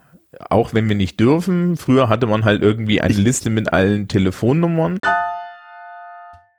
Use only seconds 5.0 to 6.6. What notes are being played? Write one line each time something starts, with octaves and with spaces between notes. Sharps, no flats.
F5 A5 D#6 F#6 A6